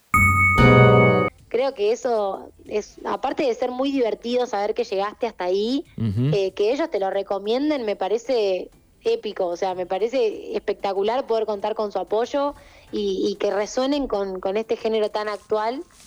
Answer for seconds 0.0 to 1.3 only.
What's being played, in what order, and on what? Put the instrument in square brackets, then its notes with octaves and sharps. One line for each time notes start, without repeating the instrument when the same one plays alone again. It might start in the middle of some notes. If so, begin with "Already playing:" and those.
[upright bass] F#2 G3 [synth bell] D#6 C#7
[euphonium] G#2 [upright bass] B2 [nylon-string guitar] F#3 G3 B3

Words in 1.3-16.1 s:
Creo que eso es, aparte de ser muy divertido saber que llegaste hasta ahí, que ellos te lo recomienden, me parece épico, o sea, me parece espectacular poder contar con su apoyo y, que resuenen con, con este género tan actual